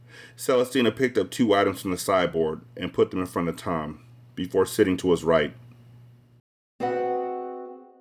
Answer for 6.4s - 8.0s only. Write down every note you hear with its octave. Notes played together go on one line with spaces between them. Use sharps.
C4 F#4 G#4 B4 D#5 F#5